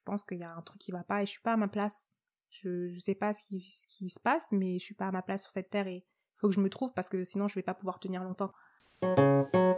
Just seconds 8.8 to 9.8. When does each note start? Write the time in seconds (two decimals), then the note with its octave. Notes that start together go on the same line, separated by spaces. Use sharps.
9.02 F#3
9.17 C#3
9.54 F#3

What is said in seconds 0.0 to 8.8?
pense qu'il y a un truc qui va pas et je suis pas à ma place. Je, je sais pas ce qui, ce qui se passe mais je suis pas à ma place sur cette terre et faut que je me trouve parce que sinon je vais pas pouvoir tenir longtemps.